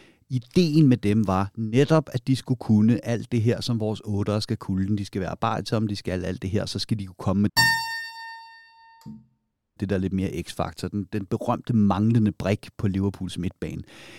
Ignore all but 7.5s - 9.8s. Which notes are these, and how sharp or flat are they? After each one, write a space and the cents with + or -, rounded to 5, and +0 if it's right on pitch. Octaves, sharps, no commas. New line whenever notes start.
A#5 -40